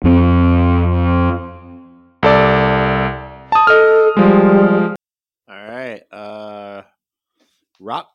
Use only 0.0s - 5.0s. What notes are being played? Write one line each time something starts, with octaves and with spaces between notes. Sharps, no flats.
F2 C4
C2 A4 D5
A5 D#6
A4 D#5 F6
F3 G3 G#3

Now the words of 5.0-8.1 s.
All right. Uh, Rock